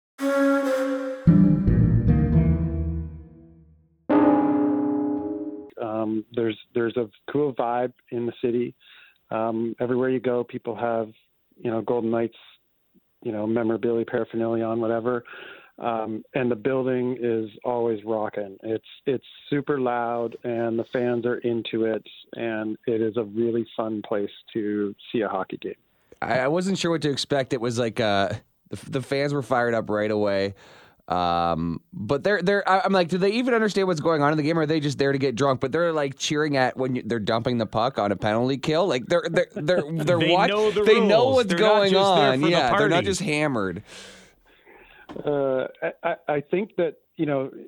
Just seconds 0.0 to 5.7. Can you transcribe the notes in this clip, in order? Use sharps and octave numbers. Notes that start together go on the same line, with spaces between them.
C#4
C5
E3 G3 D4
A1 G2 A#2
C#2 D#3 A#3
D#2 E3
C4 D4 D#4 G#4